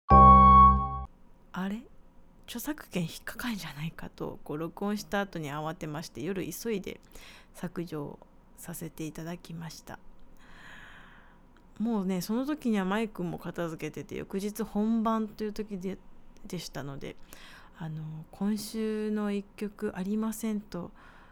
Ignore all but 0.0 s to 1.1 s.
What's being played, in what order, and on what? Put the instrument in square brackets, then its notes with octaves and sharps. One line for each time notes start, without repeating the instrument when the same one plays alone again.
[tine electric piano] C2 G5 [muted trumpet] C#6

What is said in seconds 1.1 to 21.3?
あれ？著作権引っかかんじゃないかとこう録音した後に慌てまして夜急いで削除させていただきました。もうねその時にはマイクも片付けてて翌日本番という時ででしたので あの今週の1曲ありませんと